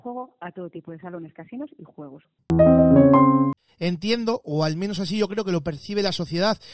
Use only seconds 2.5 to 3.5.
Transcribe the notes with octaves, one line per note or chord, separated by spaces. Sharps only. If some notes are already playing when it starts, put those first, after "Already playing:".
Already playing: E2
D#5
C4
D#5
C#3
C#5
C4 C6